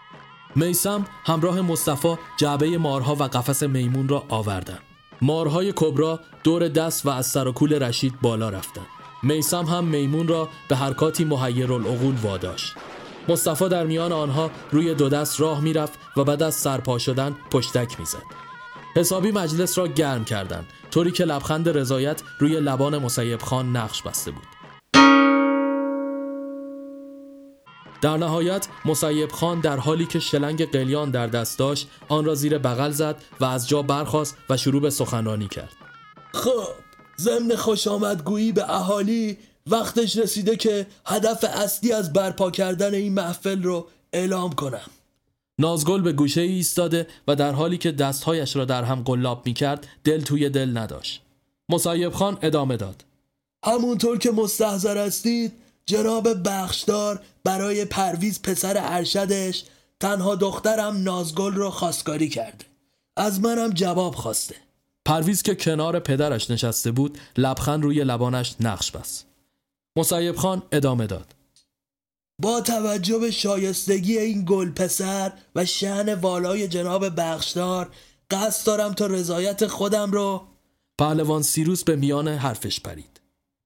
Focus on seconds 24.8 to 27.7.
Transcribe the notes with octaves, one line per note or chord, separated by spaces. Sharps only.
C#4 D#4 A#4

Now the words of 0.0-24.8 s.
میسم همراه مصطفی جعبه مارها و قفس میمون را آوردن. مارهای کبرا دور دست و از سر و کول رشید بالا رفتن. میسم هم میمون را به حرکاتی محیر العقول واداشت. مصطفی در میان آنها روی دو دست راه می‌رفت و بعد از سرپا شدن پشتک می‌زد. حسابی مجلس را گرم کردند. طوری که لبخند رضایت روی لبان مسیب خان نقش بسته بود.